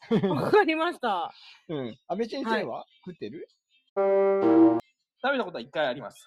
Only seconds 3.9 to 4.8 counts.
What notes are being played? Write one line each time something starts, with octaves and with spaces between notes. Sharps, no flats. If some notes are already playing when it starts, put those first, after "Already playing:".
G3
A#2 E4